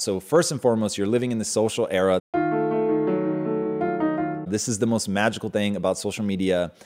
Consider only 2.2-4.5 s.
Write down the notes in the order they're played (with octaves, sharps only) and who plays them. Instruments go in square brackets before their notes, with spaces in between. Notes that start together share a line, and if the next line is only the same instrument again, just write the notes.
[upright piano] D#3 [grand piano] F4
[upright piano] A3
A3
D#3
F#3
D#3
A3
D#3
[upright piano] F#3 [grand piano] F4
[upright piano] D#3 [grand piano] D#4
[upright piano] D#3 [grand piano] F4